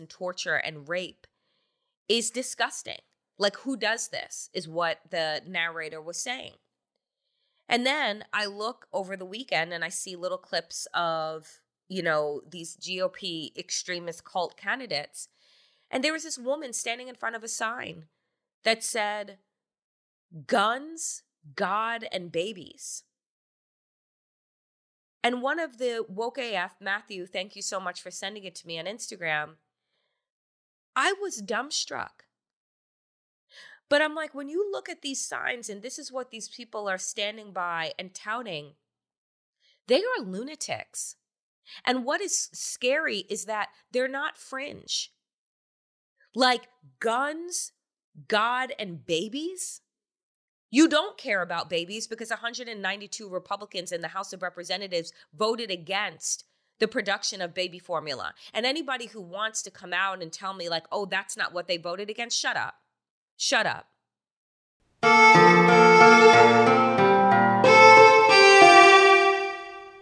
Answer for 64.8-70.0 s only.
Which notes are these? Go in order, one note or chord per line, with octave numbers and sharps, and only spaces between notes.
A#3 A4
F3
A#3 A4
A#3
A#2
C4
G3
A#2
A4 C5
C5
G4 C5
F4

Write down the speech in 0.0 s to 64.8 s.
and torture and rape is disgusting. Like, who does this? Is what the narrator was saying. And then I look over the weekend and I see little clips of, you know, these GOP extremist cult candidates. And there was this woman standing in front of a sign that said, Guns, God, and Babies. And one of the woke AF, Matthew, thank you so much for sending it to me on Instagram. I was dumbstruck. But I'm like, when you look at these signs, and this is what these people are standing by and touting, they are lunatics. And what is scary is that they're not fringe. Like guns, God, and babies you don't care about babies because 192 Republicans in the House of Representatives voted against the production of baby formula. And anybody who wants to come out and tell me, like, oh, that's not what they voted against, shut up. Shut up.